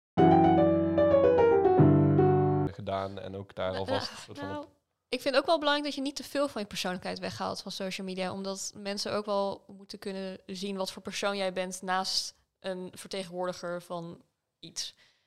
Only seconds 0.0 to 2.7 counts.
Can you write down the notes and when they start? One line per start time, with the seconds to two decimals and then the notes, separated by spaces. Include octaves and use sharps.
0.17 F#2 E3 F#5
0.31 G5
0.44 F#5
0.58 D5
0.98 D5
1.11 C#5
1.24 B4
1.38 A#4
1.51 G4
1.64 F#4
1.77 G2 D3 E4
2.18 F#4